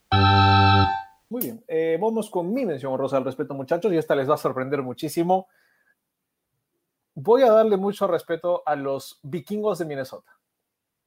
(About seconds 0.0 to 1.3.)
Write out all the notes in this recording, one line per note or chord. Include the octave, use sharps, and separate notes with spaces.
G2 G5 A5 E6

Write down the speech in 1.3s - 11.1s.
Muy bien. Eh, vamos con mi mención honrosa del respeto, muchachos, y esta les va a sorprender muchísimo. Voy a darle mucho respeto a los vikingos de Minnesota.